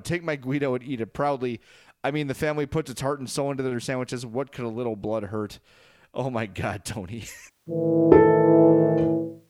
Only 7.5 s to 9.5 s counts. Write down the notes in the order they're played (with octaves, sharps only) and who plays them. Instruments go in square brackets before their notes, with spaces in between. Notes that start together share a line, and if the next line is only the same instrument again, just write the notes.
[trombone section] A2 D#3 E3
[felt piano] A4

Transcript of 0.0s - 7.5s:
take my Guido and eat it proudly. I mean, the family puts its heart and soul into their sandwiches. What could a little blood hurt? Oh my God, Tony.